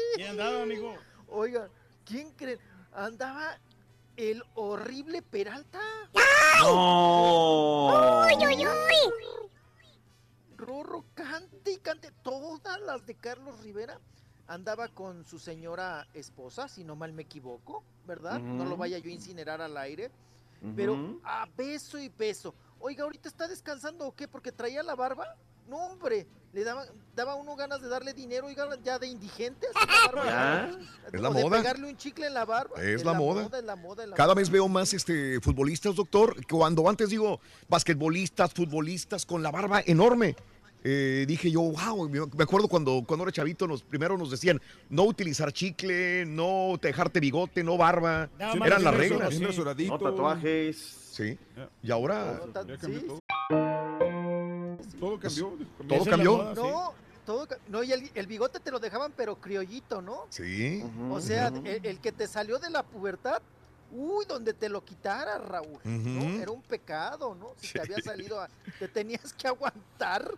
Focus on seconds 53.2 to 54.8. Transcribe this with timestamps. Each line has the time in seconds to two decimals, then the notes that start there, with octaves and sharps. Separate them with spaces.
53.30 G5 C#6 D#6
53.50 D#3 B4 D#5 A5
54.00 F3 C5